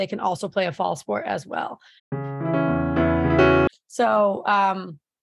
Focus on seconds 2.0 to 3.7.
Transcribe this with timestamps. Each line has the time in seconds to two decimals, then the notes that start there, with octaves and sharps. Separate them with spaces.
2.12 C#3
2.40 E3 E4
2.54 C#4
2.68 E2
2.96 E2 B3 E4
3.24 C#3
3.30 E4
3.39 C#4 F#4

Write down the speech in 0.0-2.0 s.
they can also play a fall sport as well.